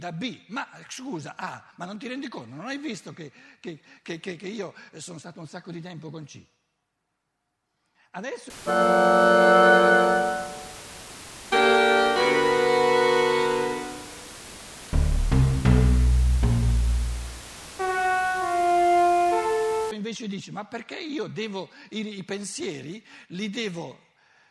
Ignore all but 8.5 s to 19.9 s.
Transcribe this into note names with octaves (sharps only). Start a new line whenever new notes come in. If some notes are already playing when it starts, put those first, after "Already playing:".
F3 F#3 A#3 A4 D5 F#5
A#3 D4 G4 A4 A#4
D3 B3 F#4 A#4 B4
D1
C2
B1
A#1
F#4
F4
A4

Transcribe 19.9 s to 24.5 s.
invece dici, ma perché io devo, i, i pensieri li devo